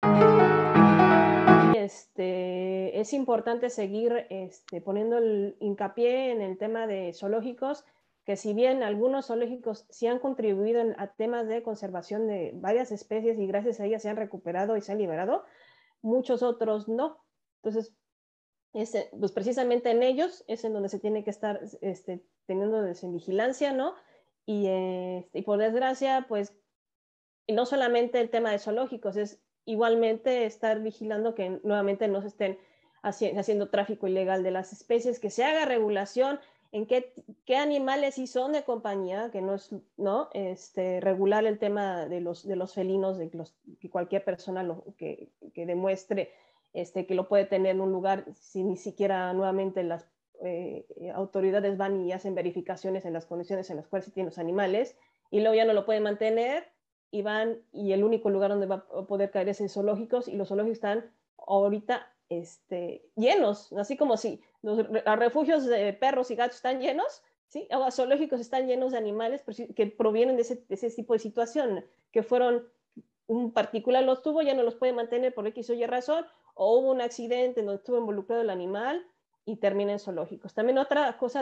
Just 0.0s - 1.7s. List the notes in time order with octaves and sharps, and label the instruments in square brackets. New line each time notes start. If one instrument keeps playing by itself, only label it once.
[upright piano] G#2 D#3 G#4
G#4
A4
F#4
G#2 E3
F#4
E4
A2 E3 F#4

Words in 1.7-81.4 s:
este, es importante seguir este, poniendo el hincapié en el tema de zoológicos, que si bien algunos zoológicos sí han contribuido a temas de conservación de varias especies y gracias a ellas se han recuperado y se han liberado, muchos otros no. Entonces, pues precisamente en ellos es en donde se tiene que estar este, teniendo en vigilancia, ¿no? Y, este, y por desgracia, pues, no solamente el tema de zoológicos, es igualmente estar vigilando que nuevamente no se estén haciendo tráfico ilegal de las especies, que se haga regulación en qué, qué animales sí son de compañía, que no es, ¿no? Este, regular el tema de los, de los felinos, de los, que cualquier persona que, que, demuestre este, que lo puede tener en un lugar si ni siquiera nuevamente las eh, autoridades van y hacen verificaciones en las condiciones en las cuales se tienen los animales y luego ya no lo pueden mantener y y el único lugar donde va a poder caer es en zoológicos, y los zoológicos están ahorita este, llenos, así como si los refugios de perros y gatos están llenos, ¿sí? Los zoológicos están llenos de animales que provienen de ese, de ese, tipo de situación, que fueron, un particular los tuvo, ya no los puede mantener por X o Y razón, o hubo un accidente donde estuvo involucrado el animal y termina en zoológicos. También otra cosa